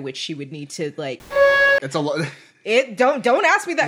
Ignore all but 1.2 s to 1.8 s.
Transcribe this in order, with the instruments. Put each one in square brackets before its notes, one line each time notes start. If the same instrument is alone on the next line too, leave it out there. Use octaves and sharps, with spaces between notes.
[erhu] C#5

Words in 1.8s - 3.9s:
That's a lot. It don't don't ask me that.